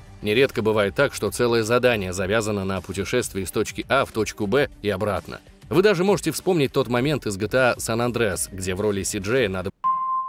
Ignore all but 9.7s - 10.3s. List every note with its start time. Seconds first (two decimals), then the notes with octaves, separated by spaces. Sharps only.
9.84 C6